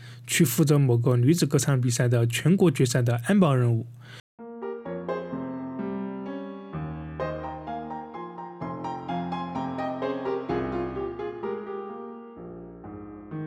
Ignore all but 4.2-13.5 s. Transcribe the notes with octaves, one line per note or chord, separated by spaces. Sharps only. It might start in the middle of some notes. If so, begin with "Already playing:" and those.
A#3
G4 A#4
F2 A#4 C#5
G#4 C5
C3
G3
C#4
D#2
D#3 C5 D#5
G5 A#5
A#3 F5 G#5
G5 A#5
F3 G#5 C6
G5 A#5
F1 G#5 C6
G5 A#5
F2 F5 G#5
G#5 C6
C3 G5 A#5
D#5 G5
C#4 G#4 C5
G4 A#4
C2 F4 G#4
F4
A#2 G4
F4 G#4
G#3 G4 A#4
G4
A#3
A#1
G#2
D#3